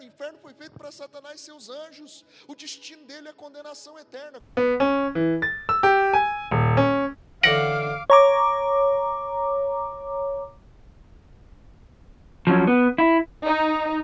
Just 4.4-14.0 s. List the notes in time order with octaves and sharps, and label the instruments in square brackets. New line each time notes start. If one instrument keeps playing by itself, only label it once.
[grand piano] B3
C#4
E3
A6
E6
G4
G#5
D#1
C#4
[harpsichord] D3 E3 C#4 [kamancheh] F5 D6 [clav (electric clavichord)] F#5 [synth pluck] A#6 D7
[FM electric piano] C#5 A#5 D6
[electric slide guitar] F3 F#3 C#4
B3
E4
[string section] D#4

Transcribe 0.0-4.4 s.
O inferno foi feito para Satanás e seus anjos. O destino dele é condenação eterna.